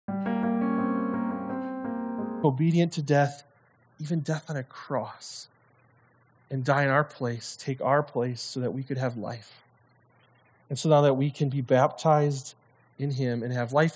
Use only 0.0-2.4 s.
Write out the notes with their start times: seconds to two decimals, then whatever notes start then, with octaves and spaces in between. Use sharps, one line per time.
0.08 G3
0.26 A#3
0.43 A#3
0.61 C#4
0.78 C4
1.14 A#3
1.31 A#3
1.49 C4
1.84 A#3
2.18 G#3